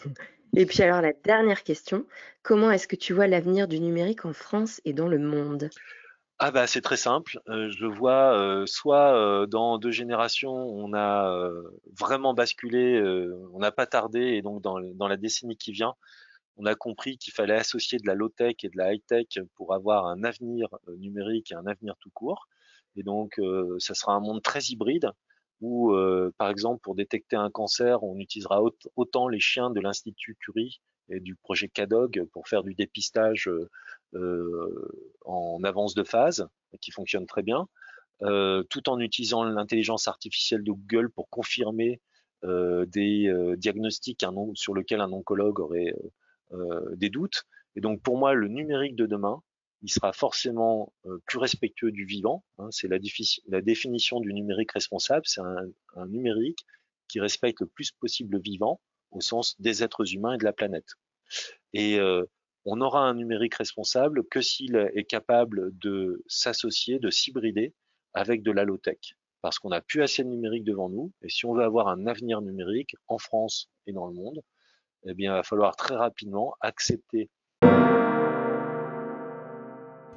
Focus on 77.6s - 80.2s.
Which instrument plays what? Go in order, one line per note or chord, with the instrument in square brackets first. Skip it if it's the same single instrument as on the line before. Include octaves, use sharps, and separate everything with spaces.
[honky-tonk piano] C3 D#3 F#3 G3 A#3 B3